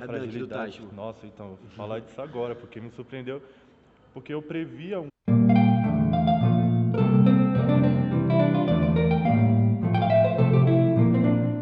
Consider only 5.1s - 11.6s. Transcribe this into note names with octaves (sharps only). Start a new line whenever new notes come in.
A#2 G3 A#3
F5
G5
E2 D3 F3 A3
F5
F5
A#2 F3 A3
A#4
C3 G3 A#3 A4
C4
F2 C3 G3 A#3 C4
D4
C4
C3 E3 G3
E4
D4
F4
E2 D3 A3 D5
D5
A#4
G5
A2 G3 A#3 F5
A2 F3 A3
G5
F5
E5
C5
C3 F3 A3 A4
G4
E4
A#2 F3 A#3
C4
D4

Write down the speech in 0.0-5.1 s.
a fragilidade. Nossa, então, vou falar disso agora, porque me surpreendeu. Porque eu previa um